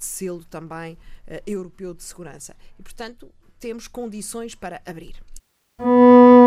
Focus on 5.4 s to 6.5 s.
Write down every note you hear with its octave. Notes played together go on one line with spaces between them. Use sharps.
B3